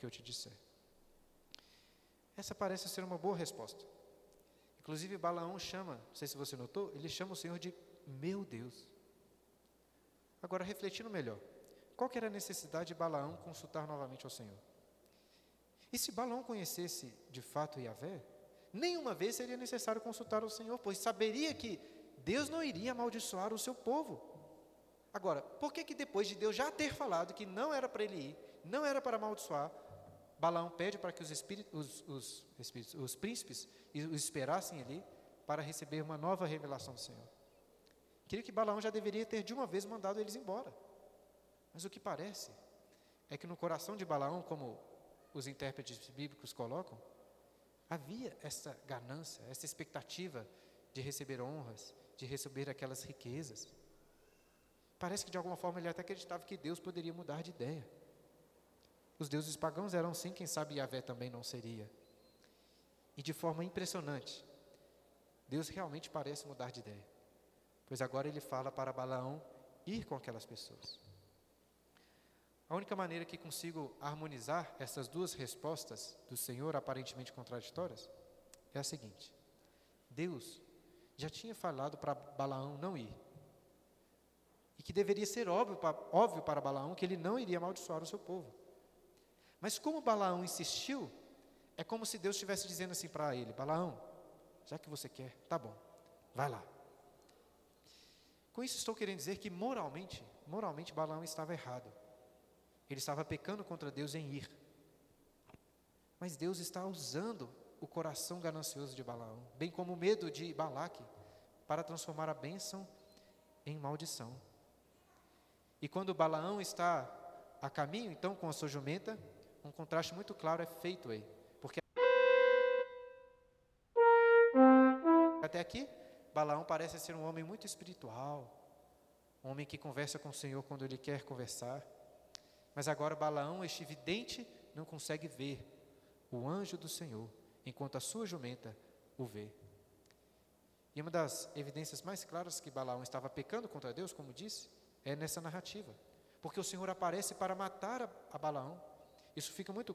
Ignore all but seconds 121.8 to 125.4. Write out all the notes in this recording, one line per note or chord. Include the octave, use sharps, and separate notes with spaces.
B4 C5
A#4
C4
E4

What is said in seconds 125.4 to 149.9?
até aqui, Balaão parece ser um homem muito espiritual, um homem que conversa com o Senhor quando ele quer conversar. Mas agora Balaão, este vidente, não consegue ver o anjo do Senhor, enquanto a sua jumenta o vê. E uma das evidências mais claras que Balaão estava pecando contra Deus, como disse, é nessa narrativa. Porque o Senhor aparece para matar a, a Balaão. Isso fica muito